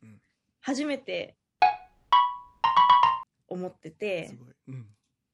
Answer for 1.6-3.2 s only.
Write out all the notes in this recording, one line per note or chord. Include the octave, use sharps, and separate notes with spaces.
F#5 G#5
B5 C#6
A#5 C6
B5 C#6
B5 C#6
A#5 C6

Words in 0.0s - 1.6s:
うん。初めて